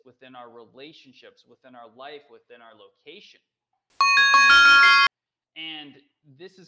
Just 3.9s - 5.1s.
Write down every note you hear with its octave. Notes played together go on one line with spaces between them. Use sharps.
C#6
G#6
C#6
F6
F6
C7